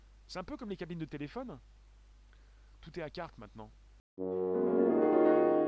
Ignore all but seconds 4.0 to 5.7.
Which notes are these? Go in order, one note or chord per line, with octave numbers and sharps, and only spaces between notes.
F#2
G#3 B3
A#3 C#4
C#4 F4
D#3 F4 G#4
F#4
F4 G#4
C#4 F4
D#4 F#4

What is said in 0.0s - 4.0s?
C'est un peu comme les cabines de téléphone? Tout est à carte maintenant.